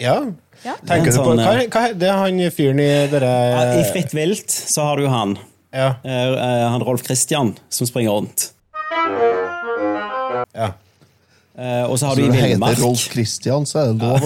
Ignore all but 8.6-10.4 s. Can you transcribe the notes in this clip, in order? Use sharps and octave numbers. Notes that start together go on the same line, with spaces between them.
D#5
E4
G2
A#2
F#2
F4
A#3
G#2
G#3
C4
B2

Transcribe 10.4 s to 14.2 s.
ja. Eh, og så har Så du i du heter Rolf Christian, så er det lov